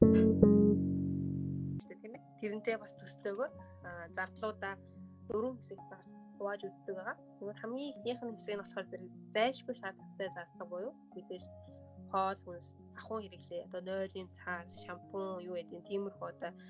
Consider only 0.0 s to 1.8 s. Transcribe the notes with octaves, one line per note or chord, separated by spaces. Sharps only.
F#1 A3
F#1 G#3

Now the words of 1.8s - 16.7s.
шүү дээ тийм ээ. Тэрнтэй бас төстөөгөө зардлуудаа дөрвөн хэсэгт бас хувааж үздэг байгаа. Тэгвэл хамгийн ихнийх нь хэсэг нь болохоор зэрэг зайлшгүй шаардлагатай зарлага буюу мэдээж хоол хүнс ахуйн хэрэглээ одоо нойлын цаас шампунь юу гэдэг тиймэрхүү одоо